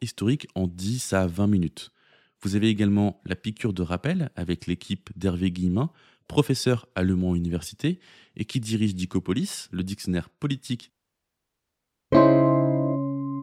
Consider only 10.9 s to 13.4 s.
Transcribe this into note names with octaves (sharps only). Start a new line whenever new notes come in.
C#3 C#4 D#4 E4 C5 C6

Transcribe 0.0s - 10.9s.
historique en 10 à 20 minutes. Vous avez également la piqûre de rappel avec l'équipe d'Hervé Guillemin professeur à Le Mans Université et qui dirige Dicopolis, le dictionnaire politique